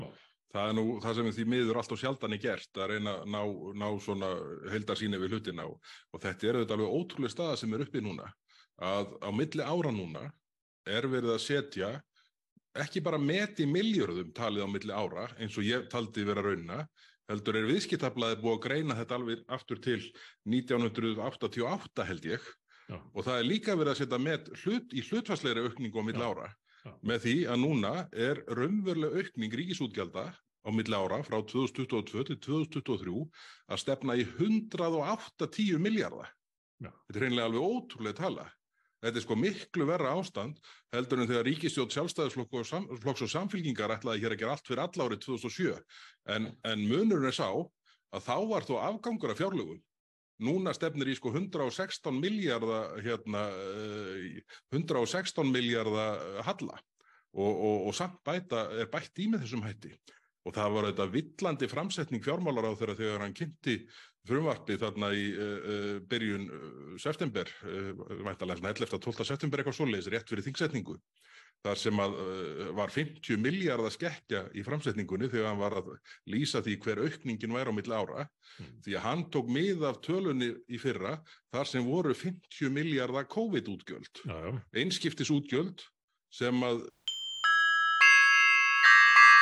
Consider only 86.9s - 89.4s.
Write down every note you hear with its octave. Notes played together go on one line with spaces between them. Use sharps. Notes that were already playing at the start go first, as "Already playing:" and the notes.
G7
E6 G#6
C#6 G#6 C7 C#7 E7 F7
D6 E6 G6 G#6 A#6 B6
C#6 D6 G#6 B6 C7 E7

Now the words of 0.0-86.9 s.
mál. Það er nú það sem því miður allt og sjaldan er gert að reyna að ná, ná svona heldarsýni við hlutina og, og þetta er auðvitað alveg ótrúlega staða sem er uppi núna að á milli ára núna er verið að setja ekki bara meti miljörðum talið á milli ára eins og ég taldi vera raunna heldur er viðskiptablaði búið að greina þetta alveg aftur til 1988 held ég Já. og það er líka verið að setja með hlut í hlutfærsleira aukningu á mill ára Já. með því að núna er raunveruleg aukning ríkisútgjalda á mill ára frá 2022 til 2023 að stefna í 180 miljardar. Þetta er reynilega alveg ótrúlega tala. Þetta er sko miklu verra ástand heldur en þegar ríkistjótt sjálfstæðisflokks og, sam, og samfélkingar ætlaði hér að gera allt fyrir all árið 2007 en, en munurinn er sá að þá var þó afgangur af fjárlögum núna stefnir í sko 116 miljardar hérna, 116 eh, miljardar halla og, og, og samt bæta er bætt í með þessum hætti og það var þetta villandi framsetning fjármálar á þeirra þegar hann kynnti frumvarpi þarna í uh, uh, byrjun uh, september, mæntalega 11. 12. september eitthvað svoleiðis, rétt fyrir þingsetningu þar sem að var 50 miljardar skekkja í framsetningunni þegar hann var að lýsa því hver aukningin væri á milli ára mm. því að hann tók mið af tölunni í fyrra þar sem voru 50 miljardar COVID-útgjöld einskiptis útgjöld sem að,